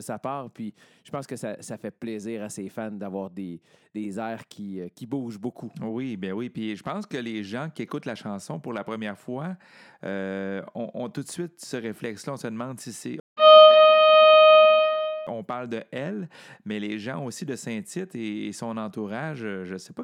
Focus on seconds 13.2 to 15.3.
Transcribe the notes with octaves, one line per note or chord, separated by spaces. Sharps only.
D#5
D#5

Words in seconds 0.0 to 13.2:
sa part. Puis je pense que ça, ça fait plaisir à ses fans d'avoir des, des airs qui, euh, qui bougent beaucoup. Oui, ben oui. Puis je pense que les gens qui écoutent la chanson pour la première fois euh, ont, ont tout de suite ce réflexe-là. On se demande si c'est.